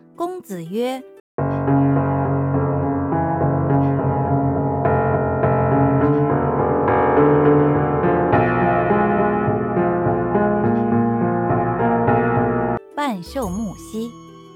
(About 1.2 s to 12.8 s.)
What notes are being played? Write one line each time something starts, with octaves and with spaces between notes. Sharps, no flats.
F#1
C#3
F#1
C#3
F2
C#3
E3
F#1
C#3
F1
C#3
F1
F1
F1
F1
C#3
D3
E1
E1
E1
D3
D3
E1
F3
B1
F3
G#3
G#3
B1
F3
B1
G#3
A#2
A#2
F3
B1
A#3
B1
B1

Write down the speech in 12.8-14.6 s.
万寿木兮》，